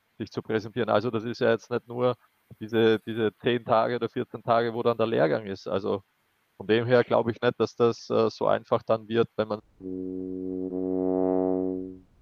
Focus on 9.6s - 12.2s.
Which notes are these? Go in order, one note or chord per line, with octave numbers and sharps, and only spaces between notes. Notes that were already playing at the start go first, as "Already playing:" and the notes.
F#2
F#2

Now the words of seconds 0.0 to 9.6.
sich zu präsentieren. Also das ist ja jetzt nicht nur diese, diese 10 Tage oder 14 Tage, wo dann der Lehrgang ist. Also von dem her glaube ich nicht, dass das äh, so einfach dann wird, wenn man